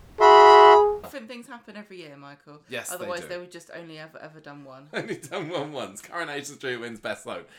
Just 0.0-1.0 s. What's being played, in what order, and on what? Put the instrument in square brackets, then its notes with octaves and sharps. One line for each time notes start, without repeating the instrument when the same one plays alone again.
[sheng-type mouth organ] F#4 E5 C6 [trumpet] G#4 [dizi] B5